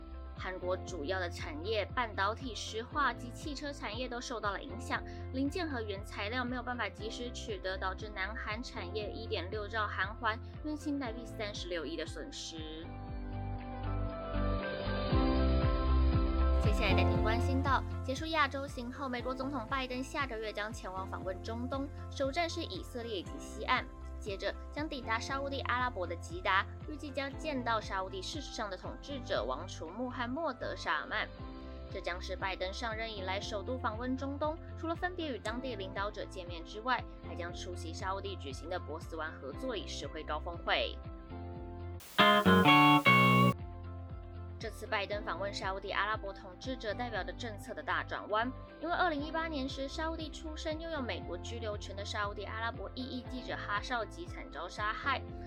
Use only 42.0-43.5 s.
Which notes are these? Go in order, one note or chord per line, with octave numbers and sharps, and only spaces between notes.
G#3 F4
F#2 G#3
D3 C#5
B1 C#5